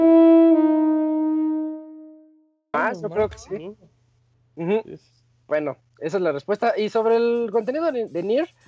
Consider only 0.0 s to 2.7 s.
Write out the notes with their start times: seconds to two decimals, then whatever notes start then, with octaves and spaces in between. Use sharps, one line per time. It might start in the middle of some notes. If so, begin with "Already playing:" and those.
Already playing: E4
0.52 D#4